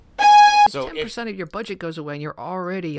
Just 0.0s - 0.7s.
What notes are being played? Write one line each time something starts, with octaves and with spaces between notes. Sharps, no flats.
G#5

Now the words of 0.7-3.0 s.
if So ten percent of your budget goes away and you're already